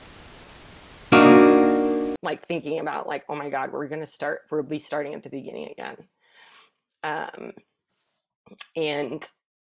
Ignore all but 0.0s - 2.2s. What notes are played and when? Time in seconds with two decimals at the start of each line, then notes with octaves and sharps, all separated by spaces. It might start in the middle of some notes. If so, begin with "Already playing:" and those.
1.12 A#3 D4 D#4 F#4